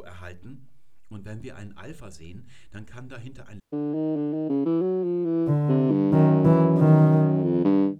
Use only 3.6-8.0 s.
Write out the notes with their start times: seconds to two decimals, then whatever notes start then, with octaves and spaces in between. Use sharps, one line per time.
3.72 D3
3.94 D#3
4.16 D3
4.33 D#3
4.49 C#3
4.66 E3
4.81 F#3
5.04 F3
5.25 E3
5.47 D3
5.68 C3
5.91 G2
6.12 F#2 D#3
6.45 E3
6.78 D#3
7.43 F2
7.64 G2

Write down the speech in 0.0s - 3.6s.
erhalten. Und wenn wir einen Alpha sehen, dann kann dahinter ein